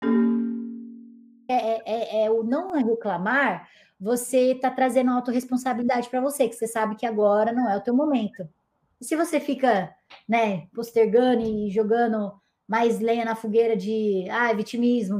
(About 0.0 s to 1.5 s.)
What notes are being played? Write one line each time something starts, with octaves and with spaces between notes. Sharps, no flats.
A#3 C#4 G4 A4